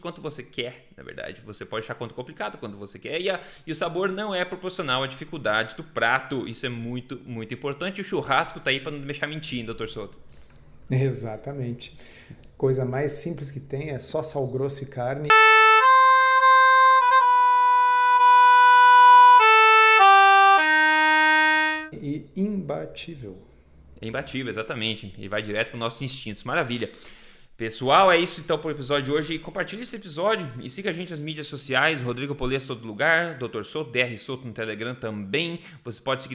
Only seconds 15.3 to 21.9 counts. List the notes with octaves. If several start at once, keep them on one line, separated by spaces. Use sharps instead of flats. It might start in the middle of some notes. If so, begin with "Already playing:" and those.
Already playing: A4
C5
C5
B4
C5
B4
B4
A4
G4
D#4